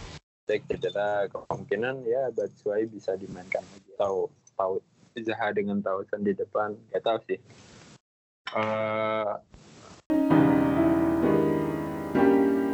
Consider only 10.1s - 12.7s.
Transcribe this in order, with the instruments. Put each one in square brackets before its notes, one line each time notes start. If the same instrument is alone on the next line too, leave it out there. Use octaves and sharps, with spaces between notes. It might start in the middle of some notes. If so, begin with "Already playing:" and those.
Already playing: [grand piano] C#4 D#4
[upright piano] E1 E2 C#3 G3 B3 [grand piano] D#4
[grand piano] E4
[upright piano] G2 D#3 G#3 B3
G2 G3 A#3 C#4 G4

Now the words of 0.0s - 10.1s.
Bentek cedera kemungkinan ya Batshuayi bisa dimainkan. Lagi tahu tahu Zaha dengan Tausan di depan ya tahu sih uh,